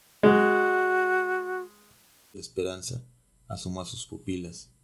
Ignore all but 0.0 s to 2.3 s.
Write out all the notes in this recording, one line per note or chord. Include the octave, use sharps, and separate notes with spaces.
G#3 F#4